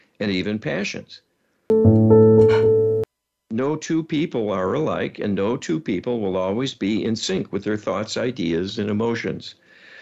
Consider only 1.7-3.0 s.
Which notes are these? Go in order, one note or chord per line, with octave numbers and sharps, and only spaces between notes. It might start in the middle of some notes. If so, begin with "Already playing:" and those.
Already playing: A3 A4
A2
A4
A4
A4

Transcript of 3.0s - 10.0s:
No two people are alike, and no two people will always be in sync with their thoughts, ideas, and emotions.